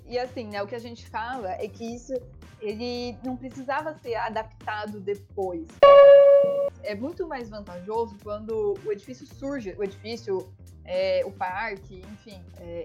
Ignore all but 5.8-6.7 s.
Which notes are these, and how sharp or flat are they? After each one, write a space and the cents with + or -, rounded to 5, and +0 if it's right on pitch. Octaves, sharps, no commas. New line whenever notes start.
C#5 +25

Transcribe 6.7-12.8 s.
É muito mais vantajoso quando o edifício surge, o edifício, é, o parque, enfim, é,